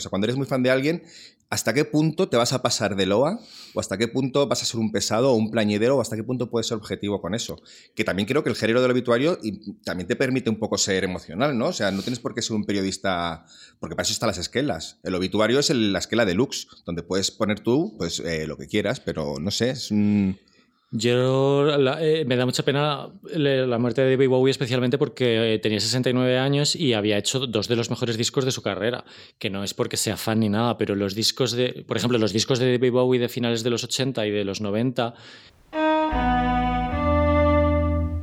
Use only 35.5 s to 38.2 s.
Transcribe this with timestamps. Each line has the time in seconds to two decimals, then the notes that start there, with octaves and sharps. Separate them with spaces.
35.73 D#4
36.12 A1 B3
36.92 E2 D4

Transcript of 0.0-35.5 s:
O sea, cuando eres muy fan de alguien, ¿hasta qué punto te vas a pasar de loa? ¿O hasta qué punto vas a ser un pesado o un plañidero? ¿O hasta qué punto puedes ser objetivo con eso? Que también creo que el género del obituario también te permite un poco ser emocional, ¿no? O sea, no tienes por qué ser un periodista, porque para eso están las esquelas. El obituario es la esquela deluxe, donde puedes poner tú pues, eh, lo que quieras, pero no sé, es un... Yo eh, me da mucha pena la muerte de David Bowie, especialmente porque eh, tenía 69 años y había hecho dos de los mejores discos de su carrera. Que no es porque sea fan ni nada, pero los discos de, por ejemplo, los discos de David Bowie de finales de los 80 y de los 90